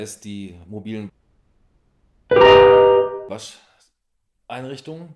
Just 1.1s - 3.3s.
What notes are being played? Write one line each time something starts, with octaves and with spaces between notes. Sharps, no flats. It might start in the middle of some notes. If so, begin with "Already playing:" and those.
G4 B4 D#5 A#5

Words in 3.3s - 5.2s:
Wascheinrichtungen,